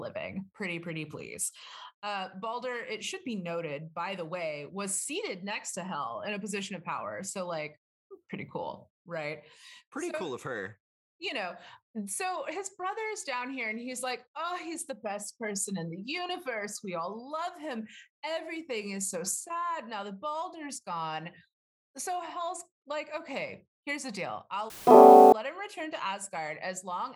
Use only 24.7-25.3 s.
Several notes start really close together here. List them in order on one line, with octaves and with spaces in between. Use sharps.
B3 A3 G3 C#4